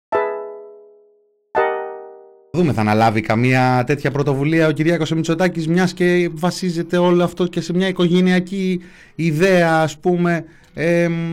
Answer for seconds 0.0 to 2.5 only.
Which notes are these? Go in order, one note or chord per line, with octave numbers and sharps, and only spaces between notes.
G#4 B4 E5 A5
G4 A#4 D#5 F#5 A5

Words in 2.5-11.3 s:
δούμε, θα αναλάβει καμία τέτοια πρωτοβουλία ο Κυριάκος Μητσοτάκης μιας και βασίζεται όλο αυτό και σε μια οικογενειακή ιδέα ας πούμε ε,